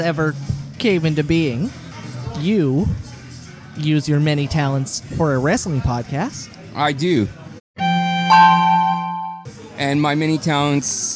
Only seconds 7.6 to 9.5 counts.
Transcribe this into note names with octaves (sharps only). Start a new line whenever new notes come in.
F3 G5
A5 C6 G6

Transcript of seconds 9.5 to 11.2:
And my many talents,